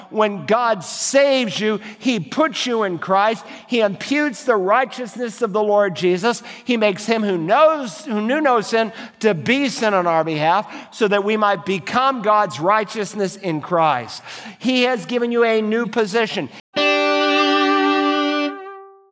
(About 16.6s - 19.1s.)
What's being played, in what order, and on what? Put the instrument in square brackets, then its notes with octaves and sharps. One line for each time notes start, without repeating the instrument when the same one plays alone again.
[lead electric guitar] D4 [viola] G4